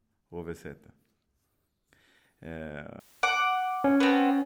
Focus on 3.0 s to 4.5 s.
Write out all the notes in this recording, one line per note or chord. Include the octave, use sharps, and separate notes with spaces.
F#5 D6
C#4
B3 C4